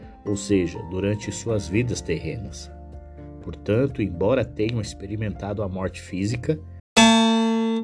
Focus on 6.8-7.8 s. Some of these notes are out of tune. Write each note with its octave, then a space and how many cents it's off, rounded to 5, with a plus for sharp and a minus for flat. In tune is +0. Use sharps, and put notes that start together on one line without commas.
A3 +45 A5 -25